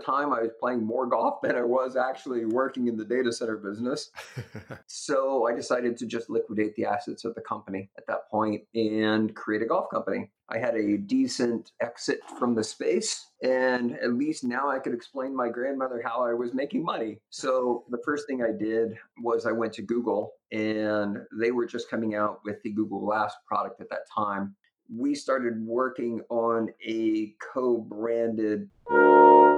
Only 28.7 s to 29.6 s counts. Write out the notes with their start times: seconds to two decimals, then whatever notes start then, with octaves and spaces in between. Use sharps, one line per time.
28.89 D2 A#4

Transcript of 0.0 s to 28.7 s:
time, I was playing more golf than I was actually working in the data center business. so I decided to just liquidate the assets of the company at that point and create a golf company. I had a decent exit from the space, and at least now I could explain my grandmother how I was making money. So the first thing I did was I went to Google, and they were just coming out with the Google Glass product at that time we started working on a co-branded